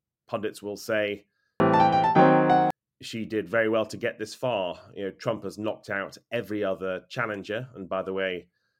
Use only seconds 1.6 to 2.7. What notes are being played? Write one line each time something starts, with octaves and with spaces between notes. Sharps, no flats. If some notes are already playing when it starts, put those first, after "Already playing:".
Already playing: A2 E3 G3 C4
A5
G5
G5
A5
D#3 F#3 C4 G5
F#5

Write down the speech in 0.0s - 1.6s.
pundits will say